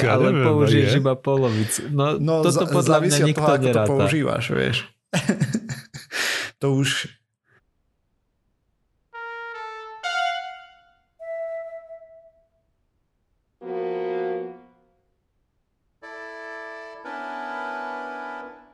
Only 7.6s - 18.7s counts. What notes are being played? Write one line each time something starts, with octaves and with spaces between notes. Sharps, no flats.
A#4
A4
F5 F#5
E5
F3 A#3 B3 F#4
E4 A4 D5
B3 C#4 D4 E4 A#4 B4